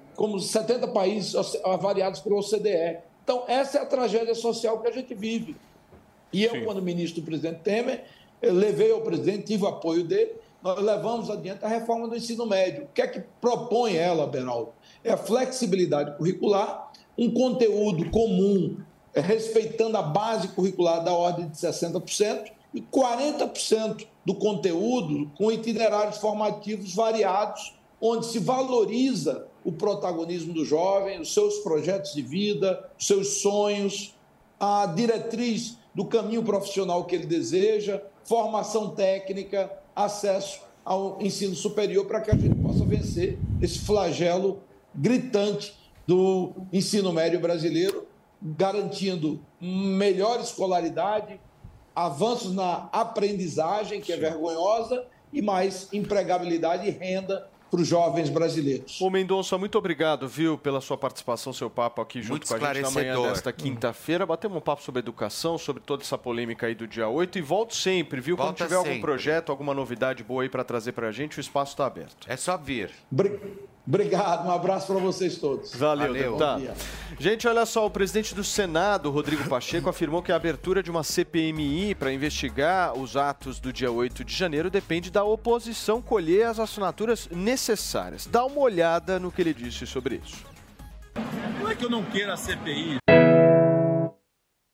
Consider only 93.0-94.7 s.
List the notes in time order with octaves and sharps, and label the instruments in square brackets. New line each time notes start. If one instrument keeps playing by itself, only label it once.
[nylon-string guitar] C#3 E3 B3 E4 E5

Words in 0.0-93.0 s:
como 70 países avaliados pela OCDE. Então, essa é a tragédia social que a gente vive. E eu, quando ministro do presidente Temer, levei ao presidente, tive o apoio dele, nós levamos adiante a reforma do ensino médio. O que é que propõe ela, Beraldo? É a flexibilidade curricular, um conteúdo comum, eh, respeitando a base curricular da ordem de 60%, e 40% do conteúdo com itinerários formativos variados, onde se valoriza o protagonismo do jovem, os seus projetos de vida, os seus sonhos, a diretriz do caminho profissional que ele deseja, formação técnica, acesso ao ensino superior para que a gente possa vencer esse flagelo gritante do ensino médio brasileiro, garantindo melhor escolaridade, avanços na aprendizagem, que é vergonhosa, e mais empregabilidade e renda para os jovens brasileiros. Ô Mendonça, muito obrigado, viu, pela sua participação, seu papo aqui junto Muito com a gente na manhã desta quinta-feira. Batemos um papo sobre educação, sobre toda essa polêmica aí do dia 8 e volto sempre, viu? Quando Volta tiver algum sempre. projeto, alguma novidade boa aí para trazer pra gente, o espaço está aberto. É só vir. Obrigado, um abraço para vocês todos. Valeu, deputado. dia. Gente, olha só, o presidente do Senado, Rodrigo Pacheco, afirmou que a abertura de uma CPMI para investigar os atos do dia 8 de janeiro depende da oposição colher as assinaturas necessárias. Dá uma olhada no que ele disse sobre isso. Não é que eu não queira a CPI.